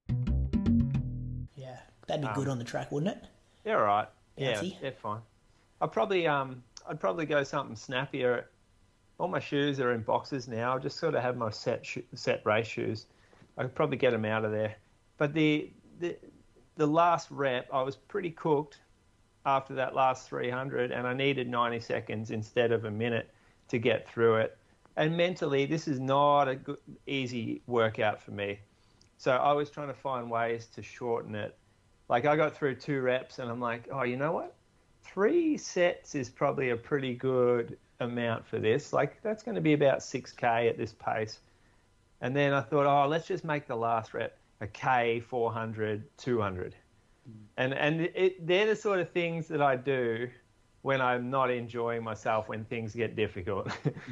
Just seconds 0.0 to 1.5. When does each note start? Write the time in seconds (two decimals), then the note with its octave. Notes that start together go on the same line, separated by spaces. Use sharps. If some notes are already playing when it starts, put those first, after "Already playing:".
0.09 B2
0.27 C2
0.53 G3
0.66 F#1
0.80 C#3
0.94 E1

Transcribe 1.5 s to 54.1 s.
Yeah, that'd be good Um, on the track, wouldn't it? They're all right. Yeah, they're fine. I'd probably um I'd probably go something snappier. All my shoes are in boxes now. I just sort of have my set sho- set race shoes. I could probably get them out of there. But the the the last rep, I was pretty cooked after that last 300, and I needed 90 seconds instead of a minute to get through it. And mentally, this is not a good, easy workout for me. So I was trying to find ways to shorten it. Like I got through two reps, and I'm like, oh, you know what? Three sets is probably a pretty good amount for this. Like that's going to be about 6k at this pace. And then I thought, oh, let's just make the last rep a K, 400, 200. And and it, they're the sort of things that I do when I'm not enjoying myself when things get difficult.